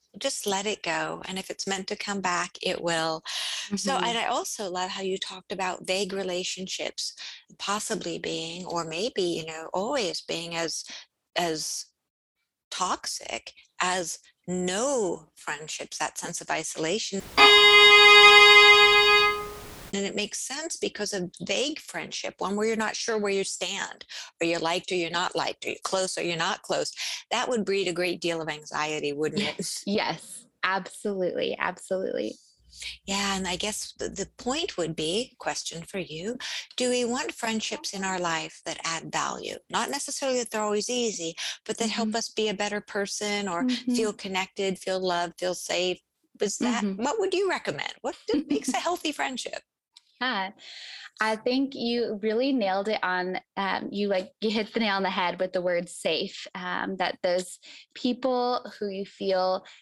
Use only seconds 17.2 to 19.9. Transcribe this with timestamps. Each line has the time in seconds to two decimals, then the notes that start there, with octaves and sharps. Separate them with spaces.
17.38 G#4 C6